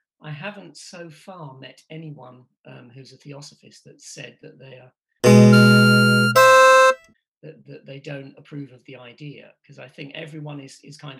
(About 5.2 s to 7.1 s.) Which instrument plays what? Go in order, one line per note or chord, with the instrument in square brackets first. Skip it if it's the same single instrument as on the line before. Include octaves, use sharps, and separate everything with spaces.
[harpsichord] B2 G#3
[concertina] F6
[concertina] C5 E6 [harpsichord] E5